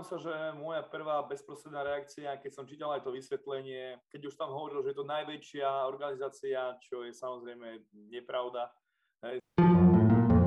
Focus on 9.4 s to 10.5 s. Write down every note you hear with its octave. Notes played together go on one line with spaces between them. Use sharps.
F3
F#2
A2
A#2
F2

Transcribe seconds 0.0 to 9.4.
sa, že moja prvá bezprostredná reakcia, keď som čítal aj to vysvetlenie, keď už tam hovoril, že je to najväčšia organizácia, čo je samozrejme nepravda, hej,